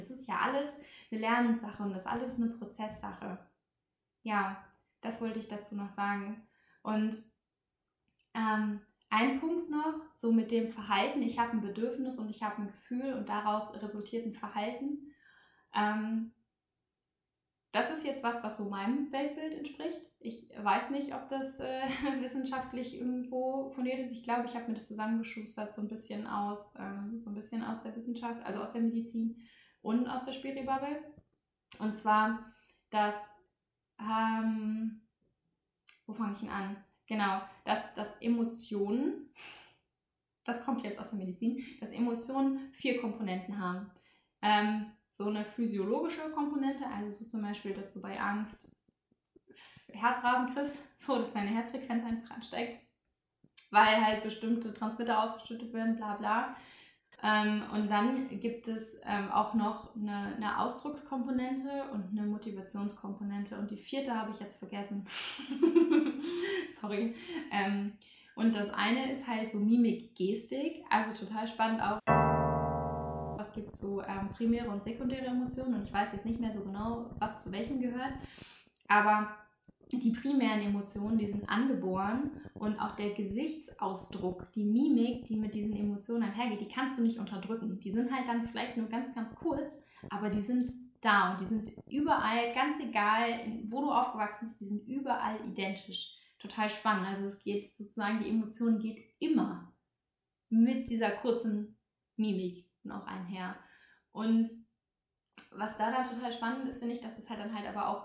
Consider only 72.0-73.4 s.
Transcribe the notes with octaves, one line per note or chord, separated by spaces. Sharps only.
D#2 C#3 A3 E5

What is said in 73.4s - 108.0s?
Es gibt so ähm, primäre und sekundäre Emotionen und ich weiß jetzt nicht mehr so genau, was zu welchem gehört. Aber die primären Emotionen, die sind angeboren und auch der Gesichtsausdruck, die Mimik, die mit diesen Emotionen einhergeht, die kannst du nicht unterdrücken. Die sind halt dann vielleicht nur ganz, ganz kurz, aber die sind da und die sind überall, ganz egal, wo du aufgewachsen bist, die sind überall identisch. Total spannend. Also es geht sozusagen, die Emotion geht immer mit dieser kurzen Mimik noch einher. Und was da dann total spannend ist, finde ich, dass es halt dann halt aber auch